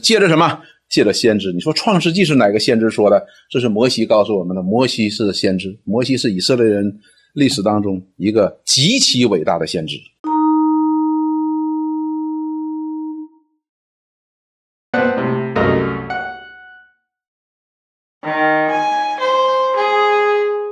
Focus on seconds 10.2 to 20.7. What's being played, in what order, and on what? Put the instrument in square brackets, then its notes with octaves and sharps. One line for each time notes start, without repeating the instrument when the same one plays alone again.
[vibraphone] D#4 A#5
[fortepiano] B3 C4 D5 F#5 A5
A2 C3
C2 F#2 A3 A#4 D#5
F#5
[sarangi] D#3
G#5
C5
G#4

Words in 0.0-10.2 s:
借着什么？借着先知。你说创世纪是哪个先知说的？这是摩西告诉我们的。摩西是先知，摩西是以色列人历史当中一个极其伟大的先知，